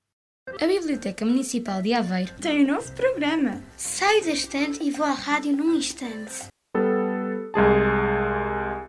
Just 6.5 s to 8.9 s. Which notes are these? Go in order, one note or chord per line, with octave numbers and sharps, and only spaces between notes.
G3 B3 A4
C2 G#3 G#4 A5